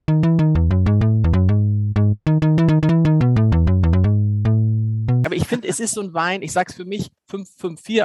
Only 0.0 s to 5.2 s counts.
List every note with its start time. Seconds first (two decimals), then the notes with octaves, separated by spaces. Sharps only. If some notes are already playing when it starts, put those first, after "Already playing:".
0.08 D#3
0.23 E3
0.39 D#3
0.55 E2
0.71 F#2
0.86 G#2
1.01 A2
1.24 E2
1.33 F#2
1.49 G#2
1.96 G#2
2.27 D#3
2.42 D#3
2.58 E3
2.68 D#3
2.83 D#3
2.89 E3
3.05 D#3
3.21 B2
3.36 A2
3.52 E2
3.67 F#2
3.83 E2
3.93 F#2
4.04 G#2
4.45 A2
5.08 B2